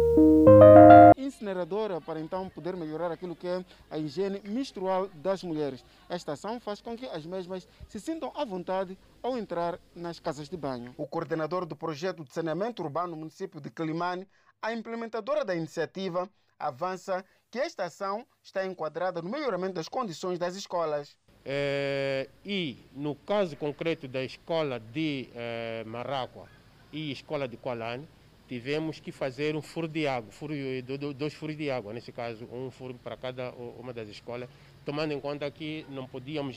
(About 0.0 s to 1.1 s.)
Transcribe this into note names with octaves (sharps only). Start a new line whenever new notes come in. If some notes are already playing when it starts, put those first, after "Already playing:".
Already playing: D#2 A#4
D#4
G#2 C5
D#5
D#4 F5
F5